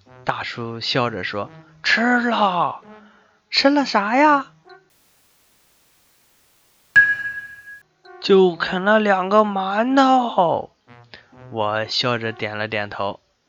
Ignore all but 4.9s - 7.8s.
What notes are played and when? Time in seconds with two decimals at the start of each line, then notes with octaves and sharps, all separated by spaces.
6.96 G#6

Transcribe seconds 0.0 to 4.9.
大叔笑着说：“吃了。”“吃了啥呀